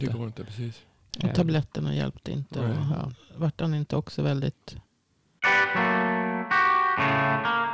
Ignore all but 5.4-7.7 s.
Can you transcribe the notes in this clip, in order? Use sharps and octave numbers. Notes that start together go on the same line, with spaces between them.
G4 B4 D5 F#5
F#3 A3 A#3
F#4 G4
A2 C#3 A3
A#3